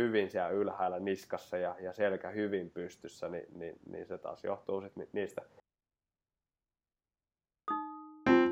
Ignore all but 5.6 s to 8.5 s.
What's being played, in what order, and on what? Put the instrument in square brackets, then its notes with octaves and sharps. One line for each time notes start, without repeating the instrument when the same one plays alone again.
[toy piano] D#4 D#6
[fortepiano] C4 [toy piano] D#4 F4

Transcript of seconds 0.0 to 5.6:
hyvin siellä ylhäällä niskassa ja, ja selkä hyvin pystyssä, niin, niin, niin se taas johtuu sit niistä